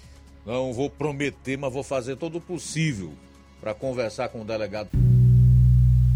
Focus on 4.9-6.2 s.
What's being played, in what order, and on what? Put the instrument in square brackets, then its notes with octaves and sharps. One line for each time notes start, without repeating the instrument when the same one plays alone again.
[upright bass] B1